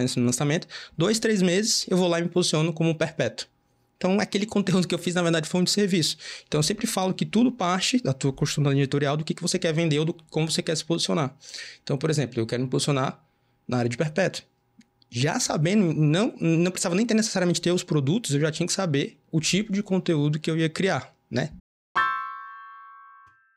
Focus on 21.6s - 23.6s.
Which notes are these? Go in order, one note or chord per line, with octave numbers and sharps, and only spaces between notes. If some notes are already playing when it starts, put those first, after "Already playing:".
C6 C#6 E6 G6 A6